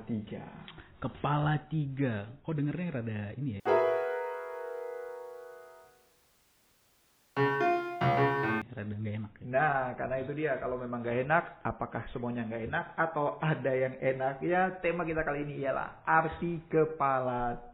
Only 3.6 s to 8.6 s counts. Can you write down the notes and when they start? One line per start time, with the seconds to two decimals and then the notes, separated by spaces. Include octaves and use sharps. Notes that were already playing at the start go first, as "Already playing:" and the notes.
3.65 F#4 G#4 A#4 B4 E5
7.37 C#3
7.60 F4
8.01 C#2
8.17 C#3
8.43 A2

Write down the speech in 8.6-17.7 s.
ya, rada nggak enak. ya? Nah, karena itu dia kalau memang gak enak, apakah semuanya gak enak atau ada yang enak? Ya, tema kita kali ini ialah arti kepala